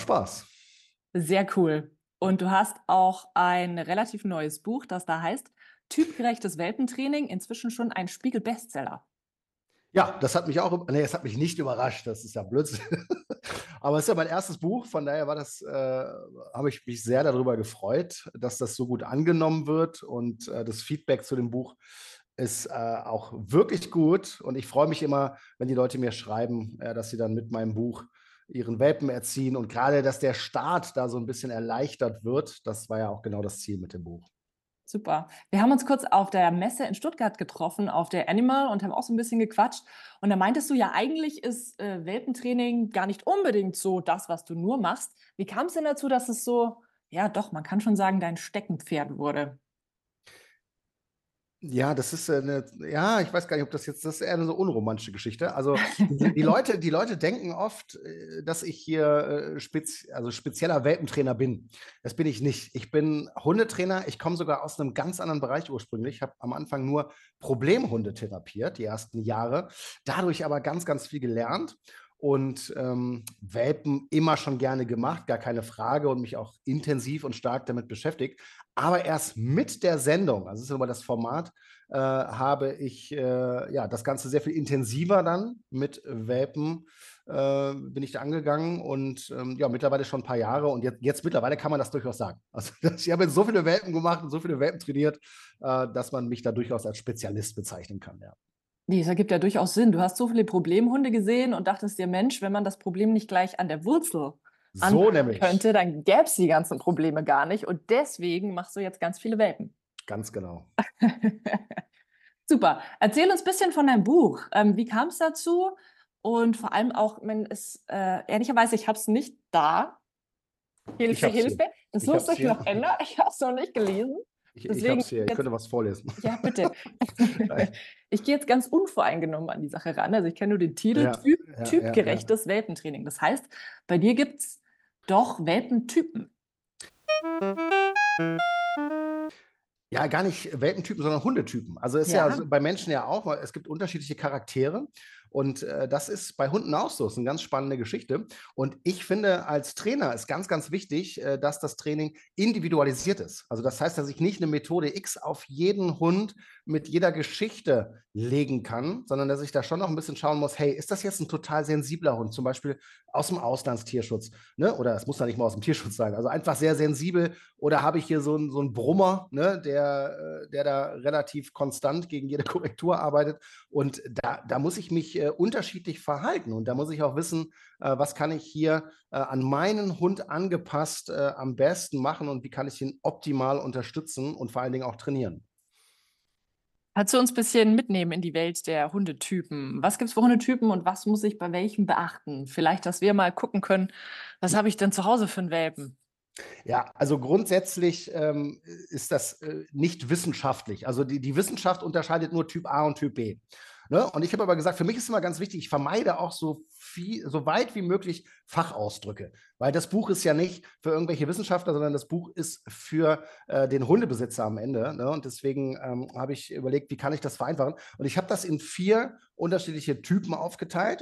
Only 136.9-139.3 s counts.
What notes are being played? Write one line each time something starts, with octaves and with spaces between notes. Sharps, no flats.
D#5
E4
G3
E4
G4
G#5
E3
F5
D4
D#4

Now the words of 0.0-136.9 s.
Spaß. Sehr cool. Und du hast auch ein relativ neues Buch, das da heißt Typgerechtes Welpentraining, inzwischen schon ein Spiegel-Bestseller. Ja, das hat mich auch, nee, das hat mich nicht überrascht, das ist ja Blödsinn. Aber es ist ja mein erstes Buch, von daher war das, äh, habe ich mich sehr darüber gefreut, dass das so gut angenommen wird und äh, das Feedback zu dem Buch ist äh, auch wirklich gut und ich freue mich immer, wenn die Leute mir schreiben, äh, dass sie dann mit meinem Buch ihren Welpen erziehen und gerade, dass der Start da so ein bisschen erleichtert wird, das war ja auch genau das Ziel mit dem Buch. Super. Wir haben uns kurz auf der Messe in Stuttgart getroffen, auf der Animal und haben auch so ein bisschen gequatscht. Und da meintest du ja, eigentlich ist äh, Welpentraining gar nicht unbedingt so das, was du nur machst. Wie kam es denn dazu, dass es so, ja doch, man kann schon sagen, dein Steckenpferd wurde? Ja, das ist eine, ja, ich weiß gar nicht, ob das jetzt, das ist eher eine so unromantische Geschichte. Also die, die Leute, die Leute denken oft, äh, dass ich hier äh, spez, also spezieller Welpentrainer bin. Das bin ich nicht. Ich bin Hundetrainer. Ich komme sogar aus einem ganz anderen Bereich ursprünglich. Ich habe am Anfang nur Problemhunde therapiert, die ersten Jahre. Dadurch aber ganz, ganz viel gelernt und ähm, Welpen immer schon gerne gemacht, gar keine Frage und mich auch intensiv und stark damit beschäftigt. Aber erst mit der Sendung, also das ist immer das Format, äh, habe ich äh, ja das Ganze sehr viel intensiver dann mit Welpen äh, bin ich da angegangen und ähm, ja mittlerweile schon ein paar Jahre und jetzt, jetzt mittlerweile kann man das durchaus sagen. Also ich habe jetzt so viele Welpen gemacht und so viele Welpen trainiert, äh, dass man mich da durchaus als Spezialist bezeichnen kann. Ja. Nee, das ergibt ja durchaus Sinn. Du hast so viele Problemhunde gesehen und dachtest dir, Mensch, wenn man das Problem nicht gleich an der Wurzel so könnte, dann gäbe es die ganzen Probleme gar nicht. Und deswegen machst du jetzt ganz viele Welpen. Ganz genau. Super. Erzähl uns ein bisschen von deinem Buch. Ähm, wie kam es dazu? Und vor allem auch, wenn es äh, ehrlicherweise, ich habe es nicht da. Hilfe, Hilfe. Das muss ich noch ändern. Ich habe es noch nicht gelesen. Ich, Deswegen, ich, hier, ich könnte was vorlesen. Ja, bitte. ich gehe jetzt ganz unvoreingenommen an die Sache ran. Also ich kenne nur den Titel ja, typ, ja, typgerechtes ja, Welpentraining. Das heißt, bei dir gibt es doch Welpentypen.